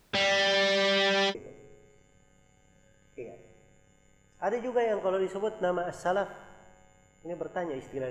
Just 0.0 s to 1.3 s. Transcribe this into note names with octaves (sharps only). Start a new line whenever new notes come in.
G3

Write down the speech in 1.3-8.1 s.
itu. Iya. Ada juga yang kalau disebut nama as-salaf, ini bertanya istilah